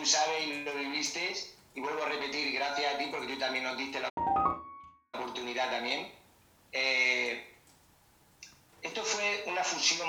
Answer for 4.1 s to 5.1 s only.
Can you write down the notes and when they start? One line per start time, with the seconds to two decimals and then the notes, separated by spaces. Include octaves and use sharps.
4.17 A#5
4.27 G5
4.36 D#6
4.45 C#6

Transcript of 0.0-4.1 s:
sabes y lo viviste, y vuelvo a repetir, gracias a ti porque tú también nos diste la